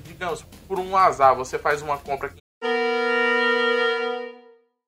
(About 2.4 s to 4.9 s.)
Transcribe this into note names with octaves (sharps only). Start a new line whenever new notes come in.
B3 A#4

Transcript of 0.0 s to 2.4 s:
digamos, por um azar, você faz uma compra que